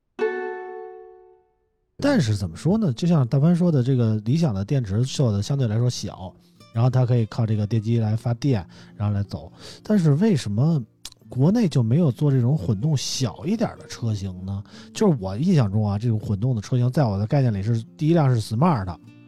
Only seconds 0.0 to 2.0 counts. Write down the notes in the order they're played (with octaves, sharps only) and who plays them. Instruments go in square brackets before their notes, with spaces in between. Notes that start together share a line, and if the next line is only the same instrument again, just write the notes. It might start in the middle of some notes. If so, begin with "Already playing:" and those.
[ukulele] F#4 A4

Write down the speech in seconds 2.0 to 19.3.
但是怎么说呢？就像大潘说的，这个理想的电池做的相对来说小，然后它可以靠这个电机来发电，然后来走。但是为什么国内就没有做这种混动小一点的车型呢？就是我印象中啊，这种混动的车型，在我的概念里是第一辆是 Smart，